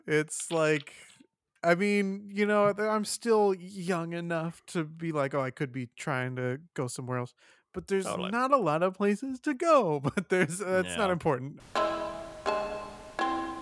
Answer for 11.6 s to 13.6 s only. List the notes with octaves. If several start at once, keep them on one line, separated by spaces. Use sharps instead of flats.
E3 G#3 E4
D3 G#3 A5
C4 E4